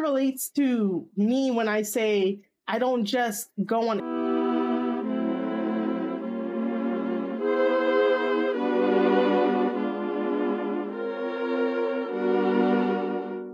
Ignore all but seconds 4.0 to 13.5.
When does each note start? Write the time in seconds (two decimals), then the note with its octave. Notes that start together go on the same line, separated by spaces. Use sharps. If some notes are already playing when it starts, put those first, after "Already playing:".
Already playing: B3 E4 G4
5.06 F#3 A3 C4 E4
6.23 G3 A#3 C#4 F4
7.40 B3 E4 G#4 C5
8.58 G3 B3 D4 F#4 B4
9.76 G#3 B3 D4 F4
10.93 C4 F4 A#4 C#5
12.10 G3 B3 D4 F#4 A#4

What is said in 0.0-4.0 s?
relates to me when i say I don't just go on